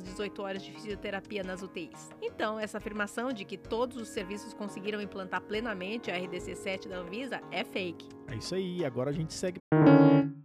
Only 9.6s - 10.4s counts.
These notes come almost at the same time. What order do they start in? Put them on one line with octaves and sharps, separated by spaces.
D#3 E4 D3 C#4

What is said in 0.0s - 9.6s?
as 18 horas de fisioterapia nas UTIs. Então, essa afirmação de que todos os serviços conseguiram implantar plenamente a RDC 7 da Anvisa é fake. É isso aí, agora a gente segue